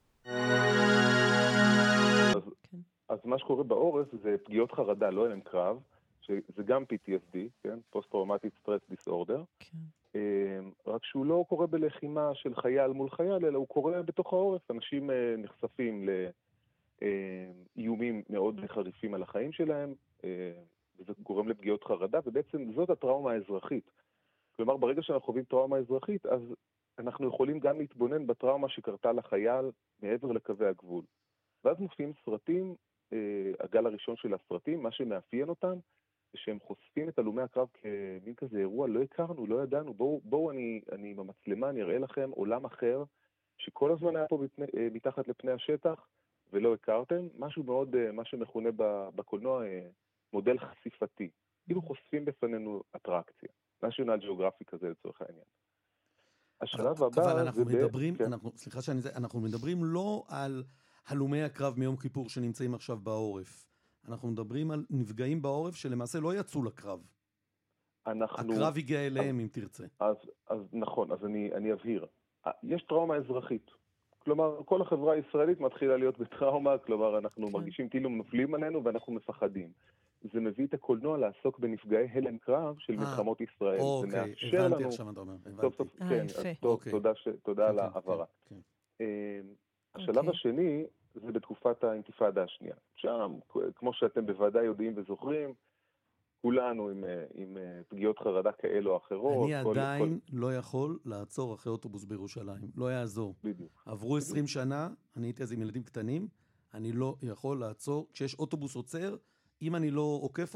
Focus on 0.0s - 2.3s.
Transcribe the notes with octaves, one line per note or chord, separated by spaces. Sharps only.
B2 G#3 F#6 A#6
F6 G#6
D#6 F#6